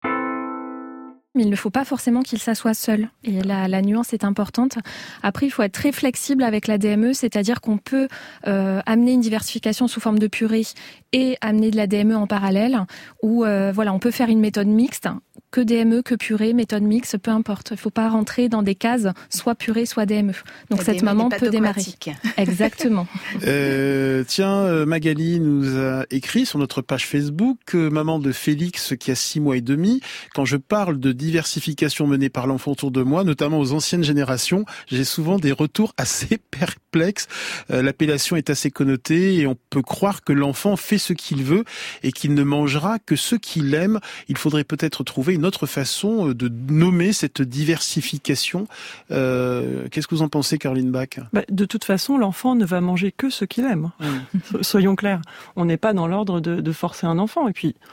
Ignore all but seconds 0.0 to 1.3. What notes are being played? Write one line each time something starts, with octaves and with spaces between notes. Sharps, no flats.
C4 E4 A4 B4